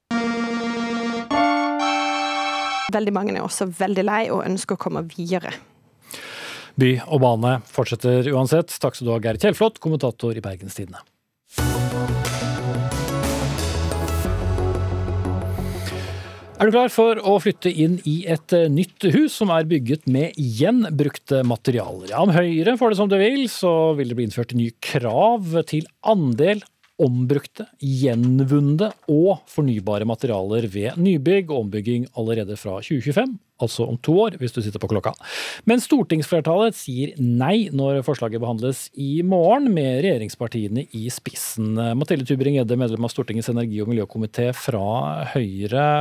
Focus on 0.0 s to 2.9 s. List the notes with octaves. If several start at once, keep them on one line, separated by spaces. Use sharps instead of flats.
A#3
D4 F5 C#6
G5 C#6 E6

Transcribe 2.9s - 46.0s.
Veldig mange er også veldig lei og ønsker å komme videre. By og bane fortsetter uansett. Takk skal du ha, Geir Kjellflot, kommentator i Bergens Er du klar for å flytte inn i et eh, nytt hus som er bygget med gjenbrukte materialer? Ja, om Høyre får det som det vil, så vil det bli innført nye krav til andel ombrukte, gjenvunne og fornybare materialer ved nybygg og ombygging allerede fra 2025, altså om to år, hvis du sitter på klokka. Men stortingsflertallet sier nei når forslaget behandles i morgen, med regjeringspartiene i spissen. Mathilde Tubring-Gjedde, medlem av Stortingets energi- og miljøkomité fra Høyre.